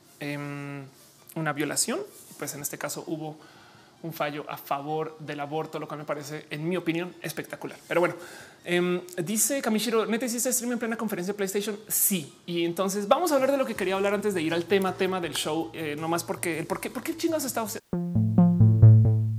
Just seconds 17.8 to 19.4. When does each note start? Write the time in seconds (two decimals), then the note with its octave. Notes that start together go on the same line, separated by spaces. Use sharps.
17.93 F3
18.15 A2
18.38 F3
18.60 A2
18.82 A2
19.05 A2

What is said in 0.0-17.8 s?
Em, una violación. Pues en este caso hubo un fallo a favor del aborto, lo cual me parece, en mi opinión, espectacular. Pero bueno, em, dice Kamishiro, ¿neta hiciste stream en plena conferencia de PlayStation? Sí. Y entonces vamos a hablar de lo que quería hablar antes de ir al tema, tema del show, eh, no más porque, ¿por qué, por qué chingados está